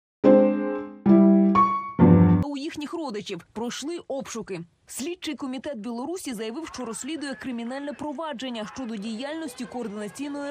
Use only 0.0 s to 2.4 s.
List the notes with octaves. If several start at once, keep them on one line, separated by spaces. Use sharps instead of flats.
G#3 C4 D4 C5
G3 E4
C#6
E2 G2 F3